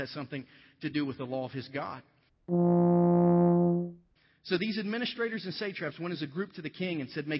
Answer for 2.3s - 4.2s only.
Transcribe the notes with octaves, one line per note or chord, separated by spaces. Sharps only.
F3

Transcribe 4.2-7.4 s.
So these administrators and satraps went as a group to the king and said, May